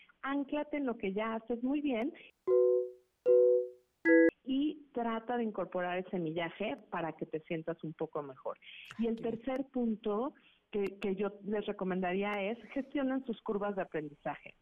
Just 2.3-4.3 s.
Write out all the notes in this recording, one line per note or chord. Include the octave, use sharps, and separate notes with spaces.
F#4 B4
F#4 B4
E4 B4 G#6 B6